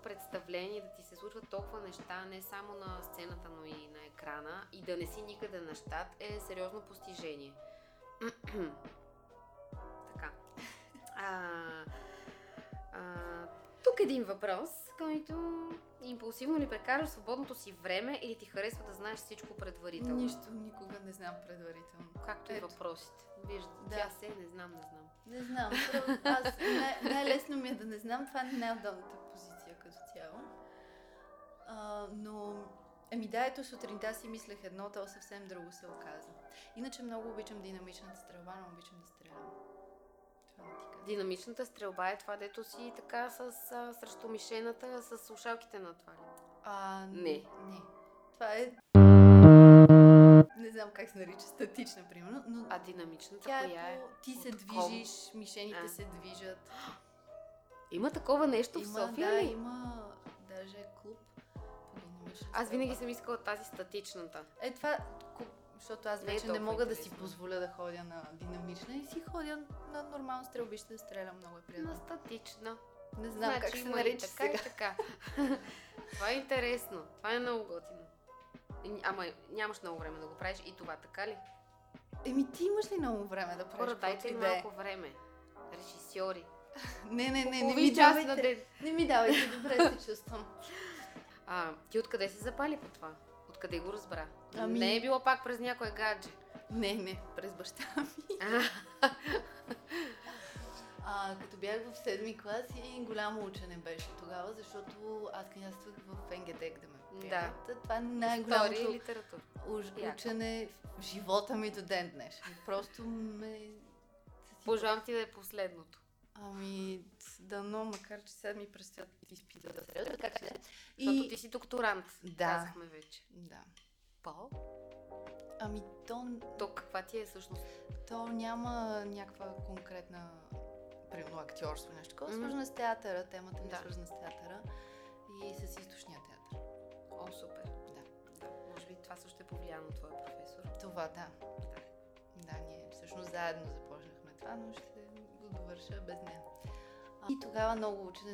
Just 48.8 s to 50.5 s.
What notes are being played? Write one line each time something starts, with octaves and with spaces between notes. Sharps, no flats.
G2
D#3
D#3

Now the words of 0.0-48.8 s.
представление, да ти се случват толкова неща, не само на сцената, но и на екрана, и да не си никъде на щат, е сериозно постижение. така. А, а, тук един въпрос, който импулсивно ли прекараш свободното си време или ти харесва да знаеш всичко предварително? Нищо никога не знам предварително. Както и Ето. въпросите. Вижда, Да. тя се, не знам, не знам. Не знам. Аз най- най-лесно ми е да не знам. Това е най-удобната позиция като цяло. А, но, еми да, ето сутринта си мислех едно, то съвсем друго се оказа. Иначе много обичам динамичната стрелба, но обичам да стрелям. Казвам. Динамичната стрелба е това, дето си така с, а, срещу мишената с слушалките на това. А, Не. Не. Това е,